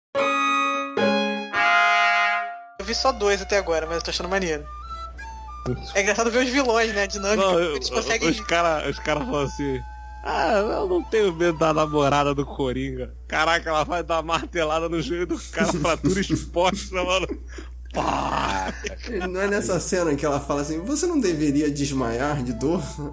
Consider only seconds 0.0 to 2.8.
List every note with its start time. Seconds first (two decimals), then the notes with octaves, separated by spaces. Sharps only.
0.15 C#4 C#5 D#6
0.97 G#3 C#4 G#5
1.54 G#3 F5 D6 F6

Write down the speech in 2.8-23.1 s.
Eu vi só dois até agora, mas eu tô achando maneiro. É engraçado ver os vilões, né? A dinâmica. Não, eu- eles conseguem. os caras os cara falam assim. Ah, eu não tenho medo da namorada do Coringa. Caraca, ela vai dar martelada no joelho do cara, fratura exposta, mano. Pá! Não é nessa cena que ela fala assim, você não deveria desmaiar de dor?